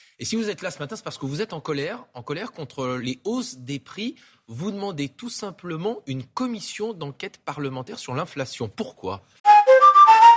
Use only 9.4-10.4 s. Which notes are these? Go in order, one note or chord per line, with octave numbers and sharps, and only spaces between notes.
G#5
C5
D6
D6
A5
A#5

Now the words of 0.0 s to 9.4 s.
Et si vous êtes là ce matin, c'est parce que vous êtes en colère, en colère contre les hausses des prix. Vous demandez tout simplement une commission d'enquête parlementaire sur l'inflation. Pourquoi?